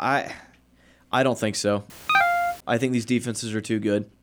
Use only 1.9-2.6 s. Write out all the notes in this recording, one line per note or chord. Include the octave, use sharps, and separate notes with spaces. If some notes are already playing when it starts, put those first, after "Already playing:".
D#6
G5
F5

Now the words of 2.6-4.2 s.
I think these defenses are too good.